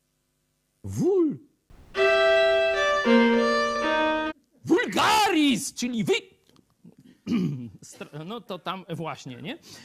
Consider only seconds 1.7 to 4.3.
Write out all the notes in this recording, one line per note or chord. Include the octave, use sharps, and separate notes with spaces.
G4 E5
D5
A#3 C5
D5
D#4